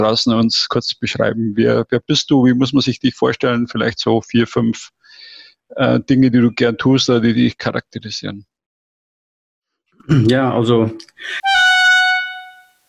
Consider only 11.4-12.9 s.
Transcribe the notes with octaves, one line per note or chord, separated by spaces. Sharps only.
G5
F#5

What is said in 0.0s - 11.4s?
draußen uns kurz beschreiben, wer, wer bist du, wie muss man sich dich vorstellen? Vielleicht so vier, fünf äh, Dinge, die du gern tust oder die dich charakterisieren. Ja, also